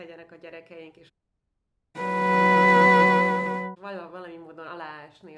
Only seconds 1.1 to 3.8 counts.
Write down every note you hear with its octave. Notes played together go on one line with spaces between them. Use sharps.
F#3 B4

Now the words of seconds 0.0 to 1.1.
legyenek a gyerekeink, és